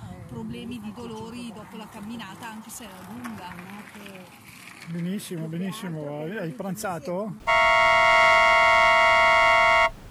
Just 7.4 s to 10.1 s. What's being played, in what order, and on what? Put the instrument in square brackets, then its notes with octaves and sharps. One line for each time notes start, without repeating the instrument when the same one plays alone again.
[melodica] E5 F5 A#5 C#6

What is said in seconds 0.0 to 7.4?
problemi di dolori dopo la camminata, anche se è lunga. Benissimo, benissimo. Hai pranzato?